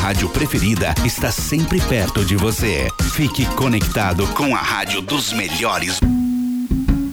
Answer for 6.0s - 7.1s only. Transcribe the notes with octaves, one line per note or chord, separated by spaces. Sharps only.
B3
C4
C#4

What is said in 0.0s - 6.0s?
rádio preferida está sempre perto de você. Fique conectado com a rádio dos melhores